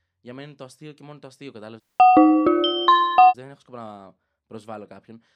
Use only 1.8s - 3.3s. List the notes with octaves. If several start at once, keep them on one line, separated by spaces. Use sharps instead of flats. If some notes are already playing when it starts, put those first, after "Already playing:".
F#5
D#4
F4
G7
C6
F#5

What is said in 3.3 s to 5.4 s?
Δεν έχω σκοπό να προσβάλλω κάποιον.